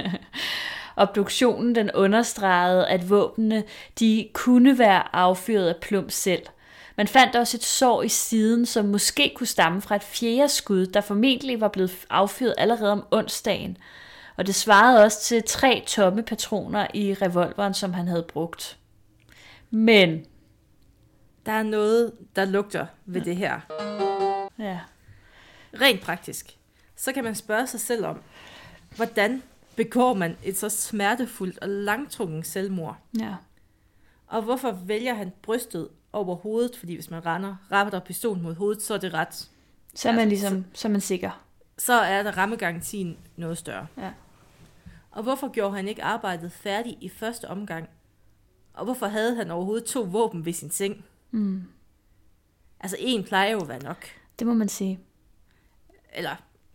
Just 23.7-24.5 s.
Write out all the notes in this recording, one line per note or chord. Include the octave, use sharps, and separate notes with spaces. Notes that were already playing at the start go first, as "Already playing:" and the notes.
Already playing: D#3
G#3 G#4
G3 G4
G3 G4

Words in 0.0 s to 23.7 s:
Obduktionen den understregede, at våbnene de kunne være affyret af Plum selv. Man fandt også et sår i siden, som måske kunne stamme fra et fjerde skud, der formentlig var blevet affyret allerede om onsdagen. Og det svarede også til tre tomme patroner i revolveren, som han havde brugt. Men, Der er noget, der lugter ved det her.